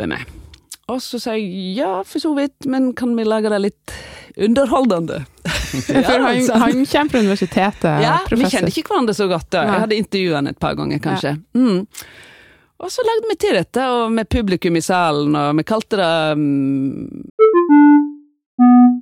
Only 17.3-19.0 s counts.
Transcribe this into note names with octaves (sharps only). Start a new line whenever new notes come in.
A4
F4
D4
B3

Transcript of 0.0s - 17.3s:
være med. Og så sa jeg ja, for så vidt, men kan vi lage det litt underholdende? For han, han kommer fra universitetet, ja, vi kjenner ikke hverandre så godt da. Jeg hadde intervjuet han et par ganger, kanskje. Mm. Og så lagde vi til dette, og med publikum i salen, og vi kalte det mm,